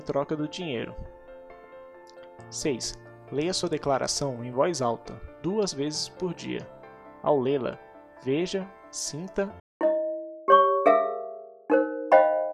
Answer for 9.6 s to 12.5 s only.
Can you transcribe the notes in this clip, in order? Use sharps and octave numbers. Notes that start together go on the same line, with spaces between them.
E4 D#5
G4 C#5 C#6
G#4 A#4 E5 F5 E6
D#4 A#4 C5
C5 D#5 F5 G5 B5